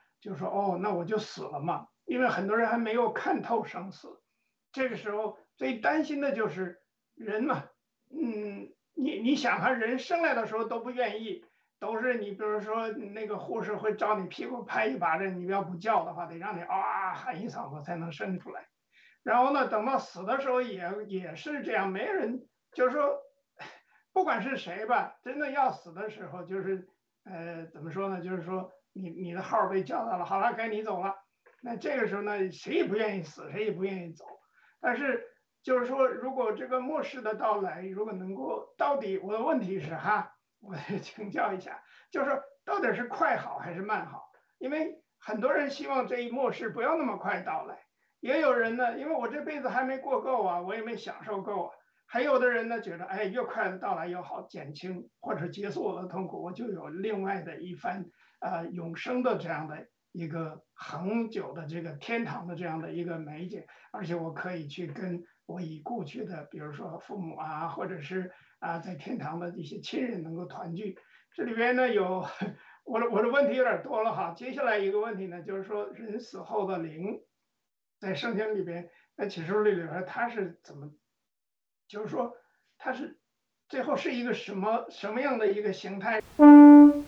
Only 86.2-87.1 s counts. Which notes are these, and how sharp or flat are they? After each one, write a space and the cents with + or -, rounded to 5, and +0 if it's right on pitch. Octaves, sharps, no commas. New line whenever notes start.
D4 -10